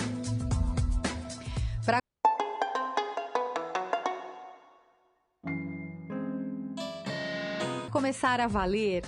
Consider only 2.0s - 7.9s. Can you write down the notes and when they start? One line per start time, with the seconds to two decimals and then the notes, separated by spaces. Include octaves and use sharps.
2.25 A5
2.40 G#4
2.62 G5
2.75 C4
2.97 G#4
3.17 F5
3.35 B3
3.56 E3
3.75 F#3
3.93 F5
4.06 F#4
5.43 F#2 E3 C7
6.10 G#3 C4
6.77 E4 D5
7.06 C#3 F3 G3 A3 A4 D#5
7.60 C3 G#3 B3 D#4 F4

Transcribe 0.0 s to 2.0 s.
Para